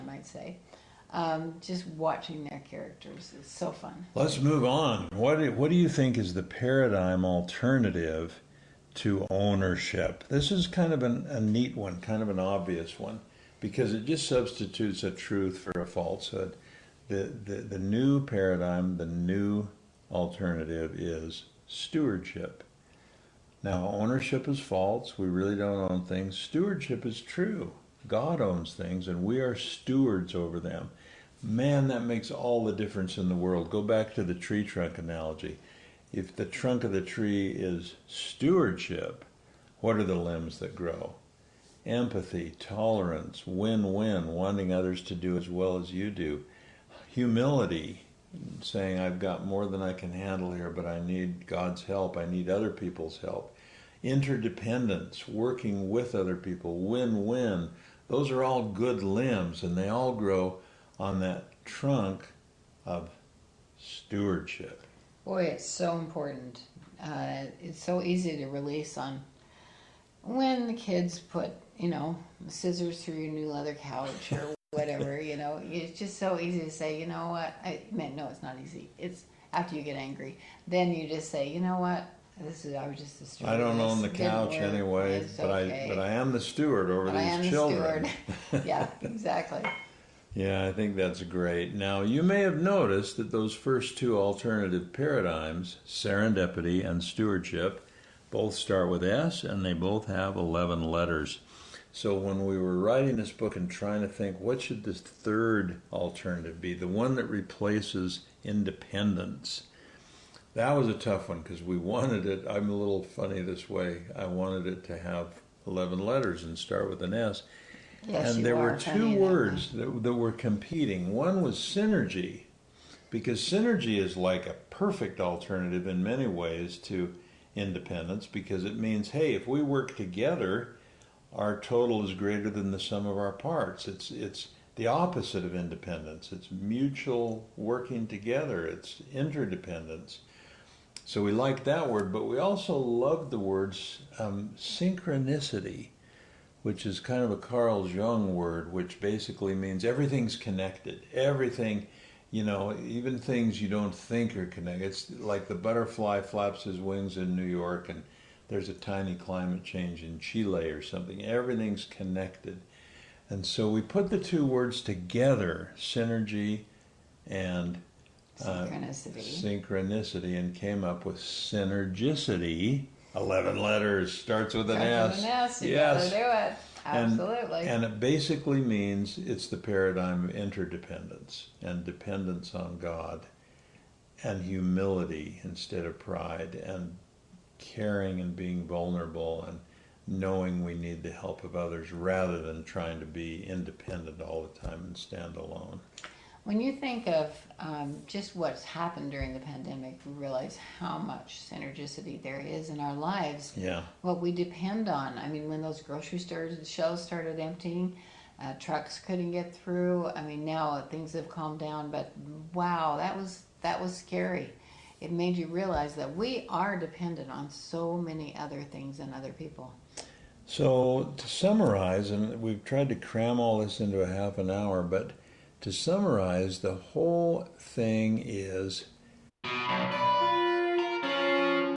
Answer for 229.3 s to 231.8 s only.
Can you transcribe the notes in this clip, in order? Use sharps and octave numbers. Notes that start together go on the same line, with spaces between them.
B2
B1
B4 D5
F4
A#4
F3 C#4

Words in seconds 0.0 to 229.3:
might say. Um, just watching their characters is so fun. Let's move on. What do, what do you think is the paradigm alternative to ownership? This is kind of an, a neat one, kind of an obvious one, because it just substitutes a truth for a falsehood. The, the, the new paradigm, the new alternative is stewardship. Now, ownership is false. We really don't own things. Stewardship is true. God owns things, and we are stewards over them. Man, that makes all the difference in the world. Go back to the tree trunk analogy. If the trunk of the tree is stewardship, what are the limbs that grow? Empathy, tolerance, win win, wanting others to do as well as you do. Humility, saying, I've got more than I can handle here, but I need God's help, I need other people's help. Interdependence, working with other people, win win. Those are all good limbs, and they all grow on that trunk of stewardship. Boy, it's so important. Uh, it's so easy to release on when the kids put, you know, scissors through your new leather couch or whatever. you know, it's just so easy to say, you know what? I mean, no, it's not easy. It's after you get angry, then you just say, you know what? This is I was just a steward. I don't own the couch anyway, It's but okay. I but I am the steward over But I am these the children. steward. yeah, exactly. Yeah, I think that's great. Now, you may have noticed that those first two alternative paradigms, serendipity and stewardship, both start with S and they both have 11 letters. So, when we were writing this book and trying to think what should this third alternative be, the one that replaces independence, that was a tough one because we wanted it. I'm a little funny this way. I wanted it to have 11 letters and start with an S. Yes, and there were two words that, that were competing. One was synergy, because synergy is like a perfect alternative in many ways to independence, because it means, hey, if we work together, our total is greater than the sum of our parts. It's it's the opposite of independence. It's mutual working together. It's interdependence. So we like that word, but we also love the words um, synchronicity, which is kind of a Carl Jung word, which basically means everything's connected. Everything, you know, even things you don't think are connected. It's like the butterfly flaps his wings in New York and there's a tiny climate change in Chile or something. Everything's connected. And so we put the two words together, synergy and uh, Synchronicity. synchronicity, and came up with synergicity. 11 letters, starts with an Starts S. with an S, you yes. gotta do it. And- Absolutely. And, it basically means it's the paradigm of interdependence and dependence on God and humility instead of pride and caring and being vulnerable and knowing we need the help of others rather than trying to be independent all the time and stand alone. When you think of um, just what's happened during the pandemic, we realize how much synergicity there is in our lives. Yeah. What we depend on. I mean, when those grocery stores and shelves started emptying, uh, trucks couldn't get through. I mean, now things have calmed down, but wow, that was that was scary. It made you realize that we are dependent on so many other things and other people. So, to summarize, and we've tried to cram all this into a half an hour, but to summarize, the whole thing is